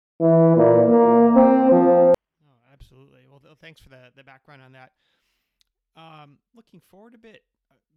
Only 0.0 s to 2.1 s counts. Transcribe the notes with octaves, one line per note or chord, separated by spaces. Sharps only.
E3
A#2
A#3
C4
F3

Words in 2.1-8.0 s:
Oh, absolutely. Well, th- thanks for the the background on that. Um, looking forward a bit, uh,